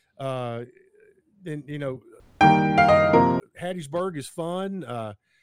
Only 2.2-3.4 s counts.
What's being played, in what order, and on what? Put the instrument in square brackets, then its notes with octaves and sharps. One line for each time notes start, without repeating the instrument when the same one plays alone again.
[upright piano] D#3 G3 A#3 G5
F5
D#5
C3 F3 A#3 A#4